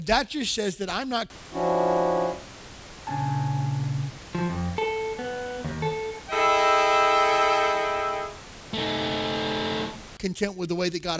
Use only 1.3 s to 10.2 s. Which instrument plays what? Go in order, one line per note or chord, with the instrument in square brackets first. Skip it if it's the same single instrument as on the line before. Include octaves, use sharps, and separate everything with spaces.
[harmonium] F3 C#4 D4 E4 F#4
[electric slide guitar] A#2 C#3 C#4 D4 G#5 A5
[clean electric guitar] F3
F2
A4
B3
D#2
A4
[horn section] E4 G#4 A4 D#5 G5
[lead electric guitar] A3 D#4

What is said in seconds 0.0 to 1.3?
that just says that I'm not